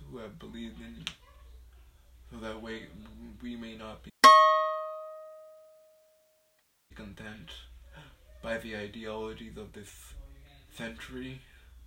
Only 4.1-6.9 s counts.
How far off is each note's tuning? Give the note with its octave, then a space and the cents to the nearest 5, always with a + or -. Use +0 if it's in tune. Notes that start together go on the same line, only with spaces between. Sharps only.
D#5 +10 C#6 -25